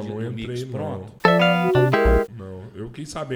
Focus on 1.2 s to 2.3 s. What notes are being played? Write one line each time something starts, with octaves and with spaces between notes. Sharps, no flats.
F3 A4 D5 E5
B3 F5
F#4
C3 D4
G#3 E4 G4 A#4
A#1